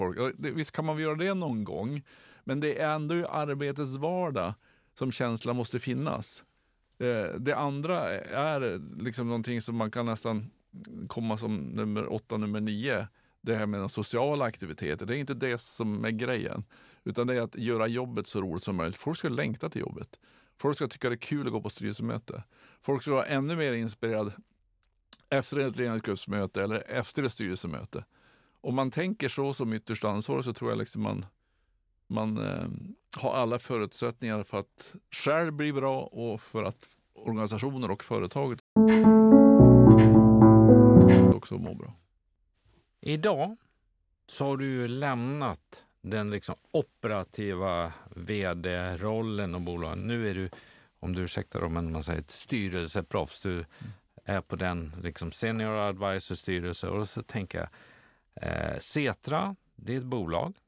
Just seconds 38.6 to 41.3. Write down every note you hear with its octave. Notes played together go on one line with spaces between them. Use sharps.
A3
A3
C#4
B1
A2
A2
A2
B3
F#2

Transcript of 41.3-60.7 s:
också mår bra. Idag så har du lämnat den liksom operativa vd-rollen och bolaget. Nu är du, om du ursäktar men man säger ett styrelseproffs. Du är på den liksom senior advisor styrelse och så tänker jag eh, Cetra, det är ett bolag,